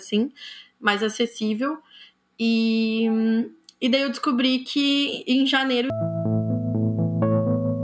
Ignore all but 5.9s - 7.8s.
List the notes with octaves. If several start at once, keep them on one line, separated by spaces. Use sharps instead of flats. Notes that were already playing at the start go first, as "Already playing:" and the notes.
Already playing: A2 E5
E3
A2
B3
A2
E3
A2 C#5
B3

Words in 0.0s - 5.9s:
assim, mais acessível. E, e daí eu descobri que em janeiro